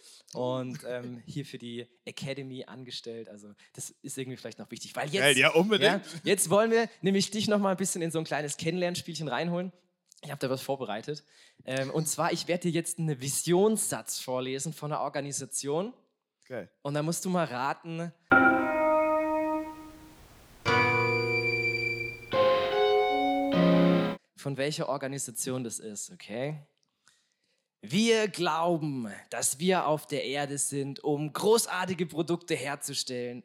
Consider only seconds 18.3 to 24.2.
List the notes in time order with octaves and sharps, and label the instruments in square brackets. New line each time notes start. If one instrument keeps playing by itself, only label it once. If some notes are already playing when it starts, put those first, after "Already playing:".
[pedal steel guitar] C4 E4 F4 G5 F6
D#4
[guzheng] A#2 B3 F#4 [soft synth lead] D7
[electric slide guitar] F#4 G#4 F5 [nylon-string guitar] C5
[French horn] G#4 [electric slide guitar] F#5
[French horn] C#4
[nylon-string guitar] F3 D#5 [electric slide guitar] G#3 B3